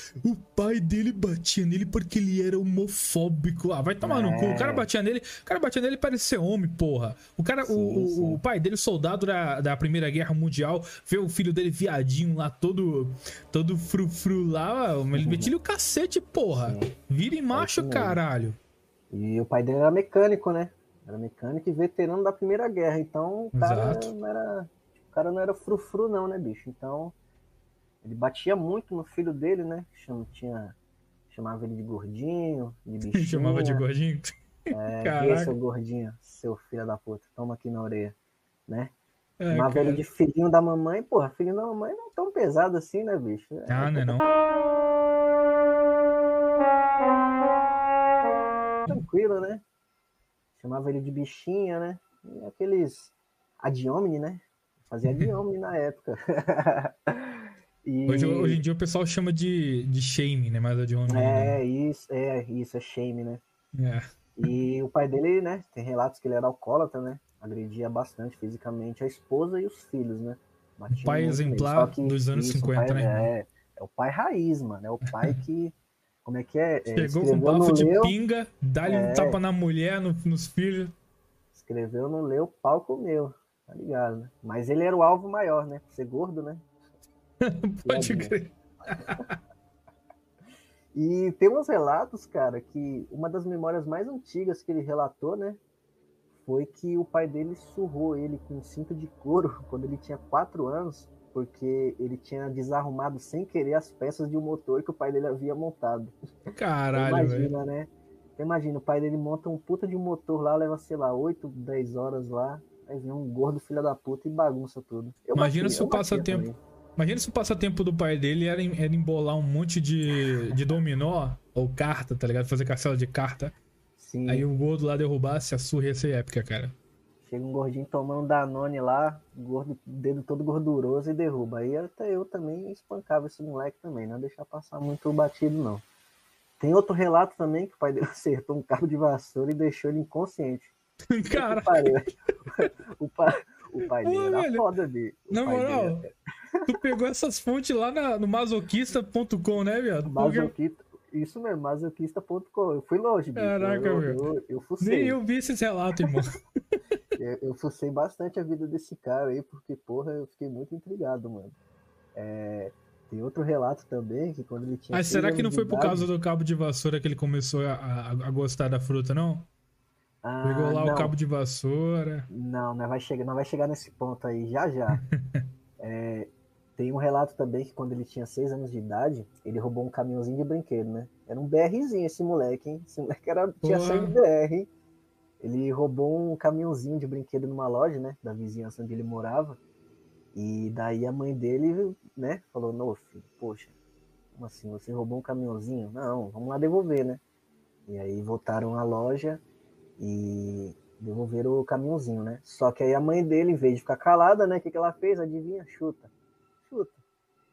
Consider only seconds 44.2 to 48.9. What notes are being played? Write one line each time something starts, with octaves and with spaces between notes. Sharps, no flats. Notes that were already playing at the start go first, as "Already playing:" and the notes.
Already playing: D#4
D4
C#4
C4
C#4
A#3